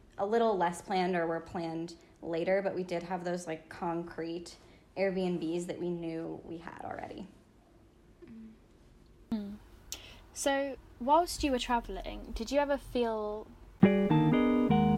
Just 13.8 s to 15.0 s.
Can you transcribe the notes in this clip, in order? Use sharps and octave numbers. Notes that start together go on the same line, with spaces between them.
G3 F#4 G#4 D5
D3 D#3 A#3 D#4 A5
B3 D4 G#4 A#4 D#5
D#2 G#3 A#4 F#5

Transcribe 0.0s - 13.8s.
a little less planned or were planned later, but we did have those like concrete Airbnbs that we knew we had already. Mm. So, whilst you were traveling, did you ever feel